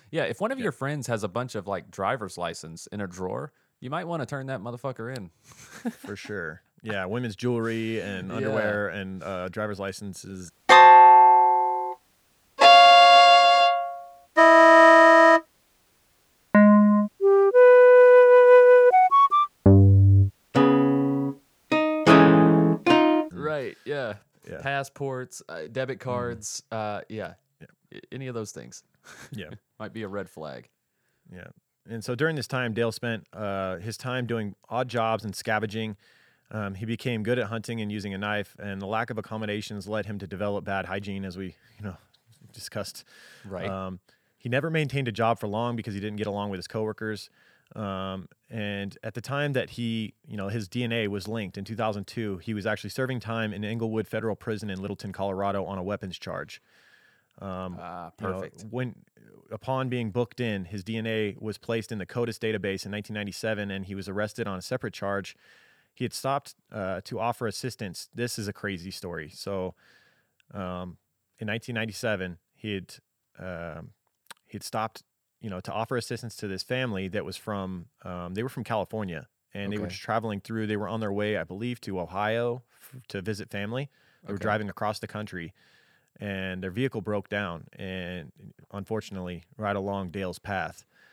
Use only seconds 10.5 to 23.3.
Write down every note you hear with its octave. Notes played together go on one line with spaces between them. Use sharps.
F#4 C5 A5 D#6
C#5 F5
E4 D#5
G#3
G4
B4
F#5
C#6
D6
G2
C#3 B3
D#4
E3 G#3 A3 C#4 D#4
D#4 F4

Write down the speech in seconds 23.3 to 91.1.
And, Right. Yeah. Yeah. Passports, uh, debit cards. Uh, yeah. I- Any of those things Yeah, might be a red flag. yeah. And so during this time, Dale spent uh, his time doing odd jobs and scavenging. Um, he became good at hunting and using a knife, and the lack of accommodations led him to develop bad hygiene, as we, you know, discussed. Right. Um, he never maintained a job for long because he didn't get along with his coworkers. Um, and at the time that he, you know, his DNA was linked in 2002, he was actually serving time in Englewood Federal Prison in Littleton, Colorado, on a weapons charge. Ah, You know, perfect. when upon being booked in, his DNA was placed in the CODIS database in 1997, and he was arrested on a separate charge. He had stopped uh, to offer assistance. This is a crazy story. So, um, in 1997, he had um, he had stopped, you know, to offer assistance to this family that was from um, they were from California, and they were just traveling through. They were on their way, I believe, to Ohio f- to visit family. They were driving across the country, and their vehicle broke down, and unfortunately, right along Dale's path.